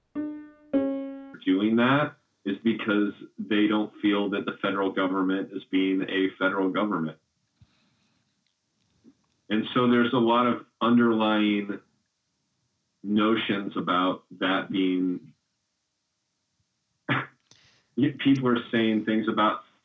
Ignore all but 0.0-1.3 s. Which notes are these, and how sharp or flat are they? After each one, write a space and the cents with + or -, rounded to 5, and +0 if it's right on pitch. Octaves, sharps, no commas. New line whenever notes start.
D4 +35
C#4 -30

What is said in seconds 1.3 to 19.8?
doing that is because they don't feel that the federal government is being a federal government. And so there's a lot of underlying notions about that being people are saying things about